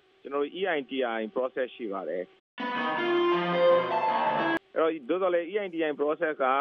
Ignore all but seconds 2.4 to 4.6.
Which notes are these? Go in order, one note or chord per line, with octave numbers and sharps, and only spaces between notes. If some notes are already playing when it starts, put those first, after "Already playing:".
B3
D#3
F4
F3
C5
B2
A5
D#2
D2
E4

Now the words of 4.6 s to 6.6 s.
အဲ့တော့သို့တော်လည်း EITI process က